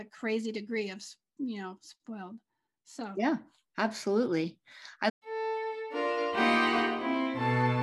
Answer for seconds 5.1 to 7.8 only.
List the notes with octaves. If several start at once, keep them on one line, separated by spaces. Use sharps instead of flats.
A4
D4 F4 A#4
A#3 D#4 F4 G4 F#5 B5
C4 E4
B2 A4 A5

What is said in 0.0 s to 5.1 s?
crazy degree of, you know, spoiled. So, yeah. Absolutely. I